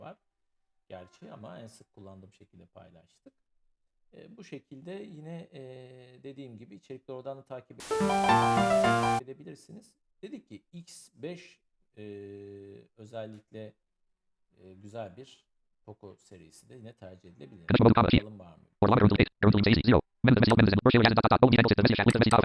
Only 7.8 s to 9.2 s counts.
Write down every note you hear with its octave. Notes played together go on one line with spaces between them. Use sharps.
A4
G3
G5
G5
A#2 A5
G5
G3 F5
E5
A#2 F5
G5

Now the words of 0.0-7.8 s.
var. Gerçi ama en sık kullandığım şekilde paylaştık. E, bu şekilde yine e, dediğim gibi içerikleri oradan da takip